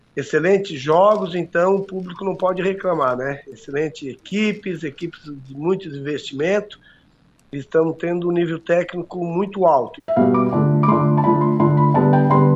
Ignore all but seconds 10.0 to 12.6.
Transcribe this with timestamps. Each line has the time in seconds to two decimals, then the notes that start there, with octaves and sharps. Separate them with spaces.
10.08 E5
10.16 B2 G3 B3 F5
10.34 D6
10.52 D3 F3 A3
10.83 D6
10.88 D3 F3 A3 C6
11.17 A5
11.24 D3 F3 A3 B5
11.41 C6
11.60 D3 F3 A3 C6
11.77 B5
11.94 D3 G3 B3 A5
12.13 G5
12.30 D3 G3 B3 C6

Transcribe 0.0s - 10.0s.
excelentes jogos, então o público não pode reclamar, né? Excelentes equipes, equipes de muitos investimentos, estamos tendo um nível técnico muito alto.